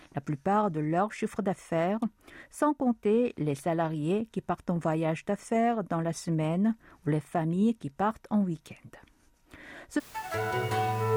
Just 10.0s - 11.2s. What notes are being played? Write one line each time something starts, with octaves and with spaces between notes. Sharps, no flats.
A5
F#5
E5
A2 F#5
B2
A2 F#5
A4